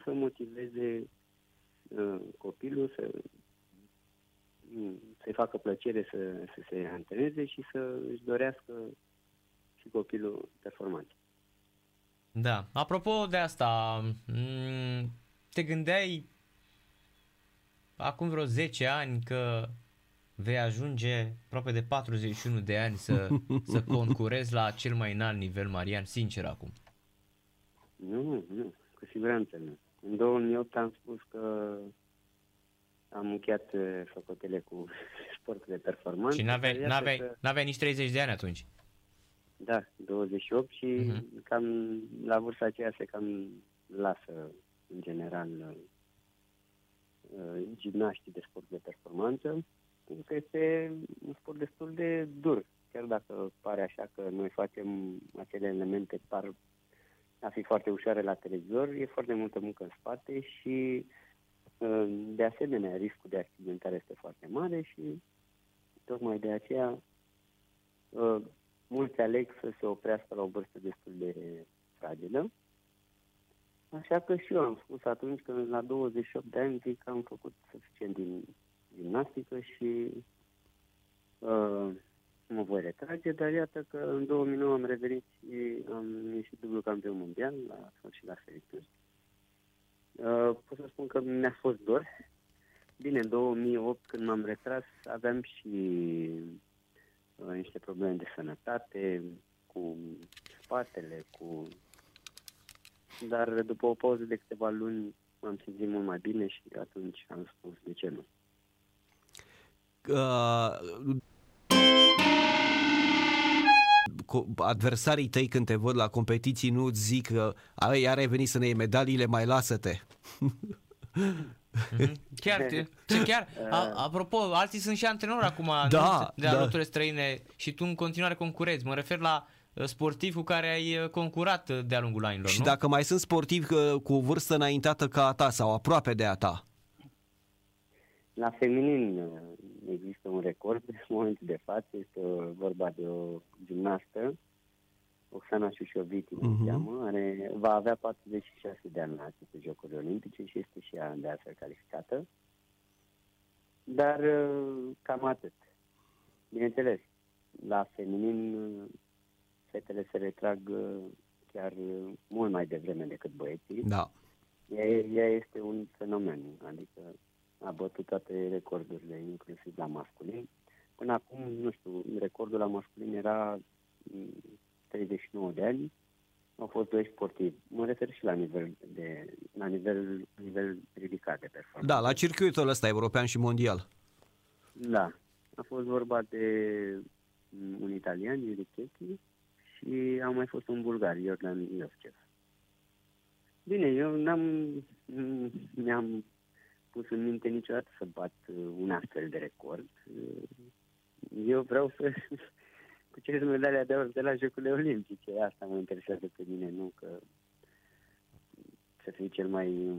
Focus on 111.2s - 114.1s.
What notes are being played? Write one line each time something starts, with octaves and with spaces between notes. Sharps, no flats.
C4 E4 A4 C6
D4 D#4 D#5
G#5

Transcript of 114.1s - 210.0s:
adversarii tăi când te văd la competiții nu zic că uh, are venit să ne iei medaliile, mai lasă-te. Mhm. Chiar, ce chiar, a, apropo, alții sunt și antrenori acum da, de da. străine și tu în continuare concurezi. Mă refer la uh, sportivi cu care ai uh, concurat de-a lungul anilor, Și nu? dacă mai sunt sportivi cu o vârstă înaintată ca a ta sau aproape de a ta? La feminin uh, există un record în momentul de față, este vorba de o gimnastă, Oxana Șușoviti, uh-huh. Mhm. cheamă, are, va avea 46 de ani la aceste Jocuri Olimpice și este și ea de altfel calificată. Dar uh, cam atât. Bineînțeles, la feminin fetele se retrag uh, chiar mult mai devreme decât băieții. Da. Ea, ea este un fenomen, adică a bătut toate recordurile, inclusiv la masculin. Până acum, nu știu, recordul la masculin era 39 mm, de ani, au fost doi sportivi. Mă refer și la nivel, de, la nivel, nivel ridicat de performanță. Da, la circuitul ăsta european și mondial. Da, a fost vorba de mm, un italian, Iurichetti, și a mai fost un bulgar, Iordan Ioscev. Bine, eu n-am, mm, mi-am pus în minte niciodată să bat uh, un astfel de record. Uh, eu vreau să cuceresc medalia de aur de la Jocurile Olimpice. Asta mă interesează pe mine, nu că să fiu cel mai în